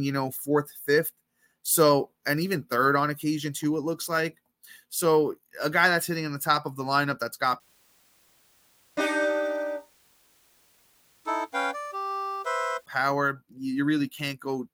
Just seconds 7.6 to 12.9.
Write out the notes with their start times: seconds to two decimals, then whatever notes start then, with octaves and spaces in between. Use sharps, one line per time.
8.97 D4 D#4 G4
11.26 D#4 E4 A4
11.54 C#4 B4 F5 G5
11.74 D5
11.93 G4
12.45 B4 C5 E5